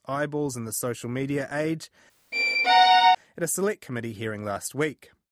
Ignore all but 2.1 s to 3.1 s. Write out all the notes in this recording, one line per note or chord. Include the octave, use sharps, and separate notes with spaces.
D7
F#5 A#5